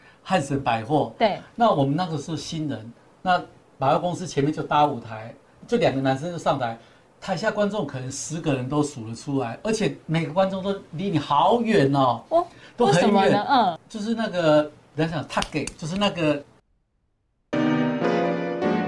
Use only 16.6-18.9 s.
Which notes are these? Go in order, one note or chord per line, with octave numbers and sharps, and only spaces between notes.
C3 D#3 B3 D#4 D5
F3 A#3 C#4 F4 G#4 B4
D5
F3 G#3 A#3 D4 F#4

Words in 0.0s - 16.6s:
汉神百货，对，那我们那个是新人，那百货公司前面就搭舞台，就两个男生就上台，台下观众可能十个人都数得出来，而且每个观众都离你好远哦，哦，都很远，嗯，就是那个人家讲他给，就是那个